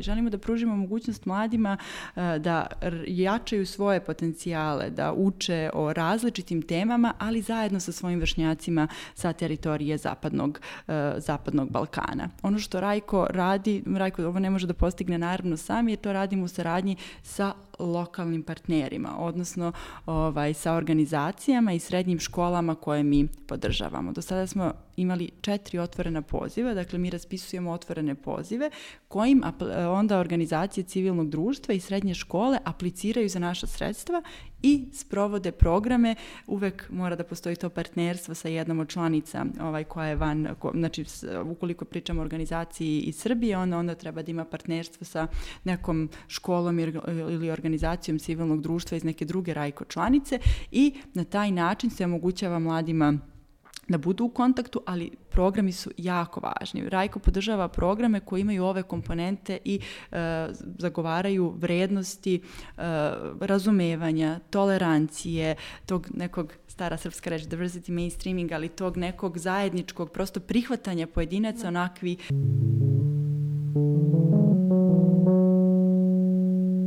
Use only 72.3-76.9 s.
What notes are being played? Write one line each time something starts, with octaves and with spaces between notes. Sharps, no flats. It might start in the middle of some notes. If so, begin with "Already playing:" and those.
Already playing: C#3
A2
A2
C#3
D3
D3
E3
E3
G#3
F#3
F#3
E3
F#3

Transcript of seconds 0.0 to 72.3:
Želimo da pružimo mogućnost mladima uh, da jačaju svoje potencijale, da uče o različitim temama, ali zajedno sa svojim vršnjacima sa teritorije zapadnog, uh, zapadnog Balkana. Ono što Rajko radi, Rajko ovo ne može da postigne naravno sam, jer to radi radimo u saradnji sa lokalnim partnerima, odnosno ovaj, sa organizacijama i srednjim školama koje mi podržavamo. Do sada smo imali četiri otvorena poziva, dakle mi raspisujemo otvorene pozive kojim onda organizacije civilnog društva i srednje škole apliciraju za naša sredstva i sprovode programe. Uvek mora da postoji to partnerstvo sa jednom od članica ovaj, koja je van, ko, znači ukoliko pričamo o organizaciji iz Srbije, onda, onda treba da ima partnerstvo sa nekom školom ili organizacijom civilnog društva iz neke druge rajko članice i na taj način se omogućava mladima da budu u kontaktu, ali programi su jako važni. Rajko podržava programe koji imaju ove komponente i e, zagovaraju vrednosti e, razumevanja, tolerancije, tog nekog stara srpska reč diversity mainstreaming, ali tog nekog zajedničkog prosto prihvatanja pojedinaca onakvi,